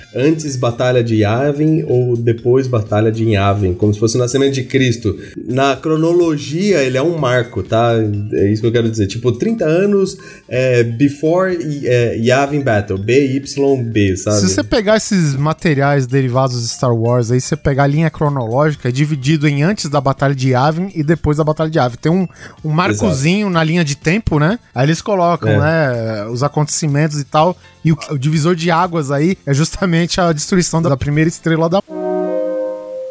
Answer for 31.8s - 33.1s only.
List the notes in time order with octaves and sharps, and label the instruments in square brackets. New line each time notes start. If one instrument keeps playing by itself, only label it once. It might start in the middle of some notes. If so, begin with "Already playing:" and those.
[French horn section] F#3 [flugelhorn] D#4
[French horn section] C5